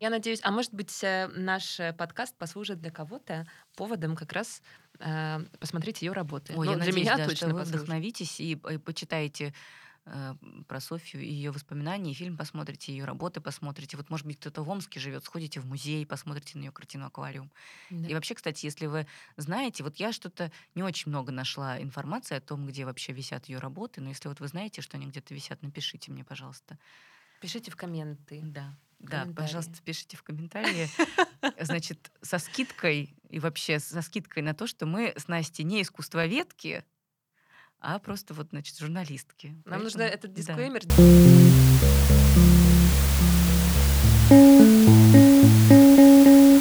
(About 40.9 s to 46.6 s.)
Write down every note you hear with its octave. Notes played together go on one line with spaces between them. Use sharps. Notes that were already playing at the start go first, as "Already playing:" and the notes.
Already playing: C#2
F3
C3
C#2
C#2
C#2
F3
C#2
C#2
F3
C#2
C#2
A2
C#4
A3
A2
C#4
A2
C#4
C#4
C#4